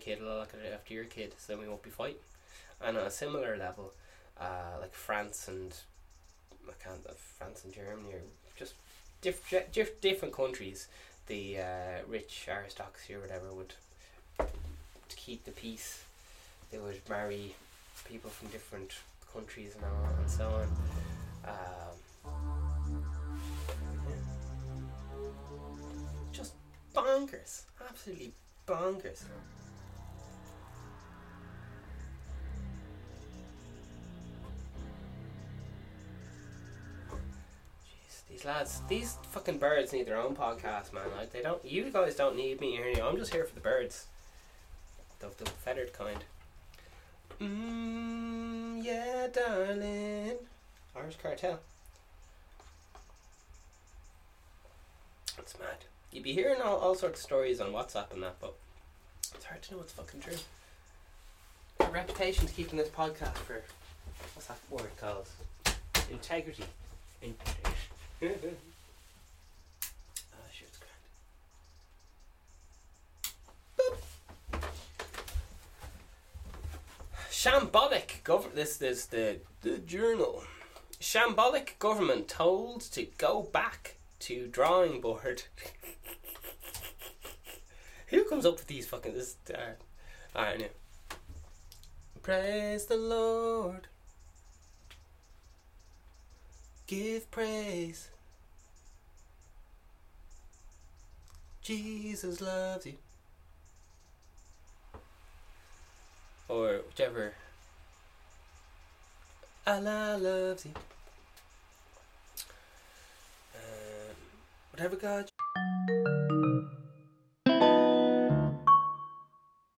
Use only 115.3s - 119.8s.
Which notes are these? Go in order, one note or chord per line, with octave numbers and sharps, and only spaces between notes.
D6
F#3
A#4
D3
D#4
C3
C4 E4
F3 B3 D#4 B4 A5
D2
C#6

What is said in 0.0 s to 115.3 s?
kid, I'll look after your kid, so then we won't be fighting. And on a similar level, uh, like France and I can't France and Germany are just diff- diff- different countries. The uh, rich aristocracy or whatever would to keep the peace. They would marry people from different countries and all and so on. Um, yeah. Just bonkers, absolutely bonkers. These lads, these fucking birds need their own podcast, man. Like they don't. You guys don't need me here. I'm just here for the birds, the the feathered kind. Mmm, yeah, darling. Irish cartel. It's mad. You'd be hearing all, all sorts of stories on WhatsApp and that, but it's hard to know what's fucking true. My reputation to keeping this podcast for what's that word called? Integrity. Integrity. Ah, sure, it's grand. Shambolic government. This is the the journal. Shambolic government told to go back to drawing board. Who comes up with these fucking this? Uh, I don't know. Praise the Lord. Give praise. Jesus loves you. Or whichever. Allah loves you. Um, whatever God